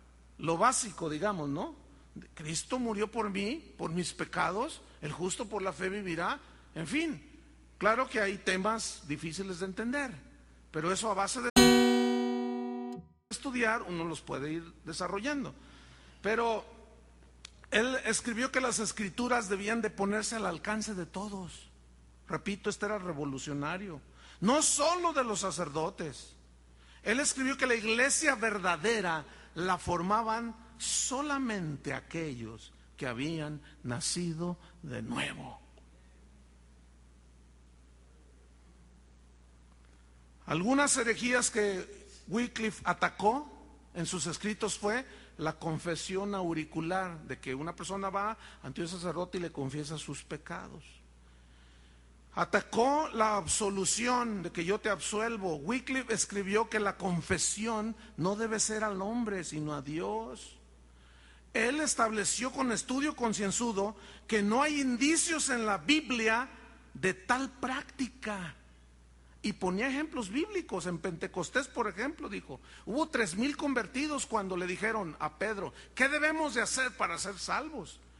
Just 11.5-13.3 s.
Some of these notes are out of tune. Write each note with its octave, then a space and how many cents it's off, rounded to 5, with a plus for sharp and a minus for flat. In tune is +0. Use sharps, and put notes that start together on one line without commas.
B3 -30 F#4 +45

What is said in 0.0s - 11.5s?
lo básico, digamos, ¿no? Cristo murió por mí, por mis pecados, el justo por la fe vivirá, en fin, claro que hay temas difíciles de entender, pero eso a base de